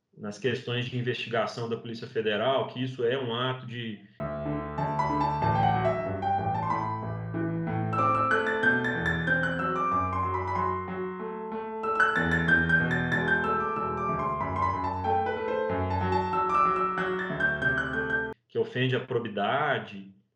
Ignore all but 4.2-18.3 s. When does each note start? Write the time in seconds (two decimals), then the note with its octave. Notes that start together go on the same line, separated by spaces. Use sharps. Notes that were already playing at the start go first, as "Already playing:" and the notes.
Already playing: D2
4.45 D3
4.78 D2 A5
4.99 B5
5.10 D3
5.21 A5
5.41 A1 A5
5.55 G5
5.63 F#5
5.74 F#3
5.85 E5
6.06 G2
6.22 G5
6.38 A1 G5
6.54 A5
6.63 C6
6.70 A2 B5
7.02 A1
7.34 E3
7.67 A2
7.93 E6
7.98 C4 D6
8.15 E6
8.31 A3 F#6
8.47 A6
8.63 B2 G6
8.84 A6
8.95 E2
9.06 A6
9.27 C4 G6
9.43 F#6
9.59 F#3 E6
9.76 D6
9.91 F#2 D6
10.13 C6
10.23 F#3
10.34 B5
10.48 B5
10.55 F#3 C6
10.88 F#3
11.19 A3
11.52 A3
11.83 A3 E6
11.95 E6
12.00 F#6
12.16 E2 A6
12.31 A6
12.48 E2 G6
12.69 G6
12.80 B2
12.91 A6
13.12 E1 A6
13.28 G6
13.44 A3 E6
13.60 D6
13.76 E1 E6
13.97 D6
14.09 D2
14.19 C6
14.40 F#2 B5
14.56 C6
14.62 B5
14.73 F#2
14.84 A5
15.04 A3 G5
15.26 B4
15.36 A3
15.48 C5
15.69 F#2
15.90 A5
16.01 F#3
16.12 A5
16.33 F#3 E6
16.50 D6
16.55 E6
16.65 F#3
16.76 E6
16.98 F#3 F#6
17.19 A6
17.30 D2
17.40 G6
17.61 C3 G6
17.78 F#6
17.93 A3 G6
18.10 G6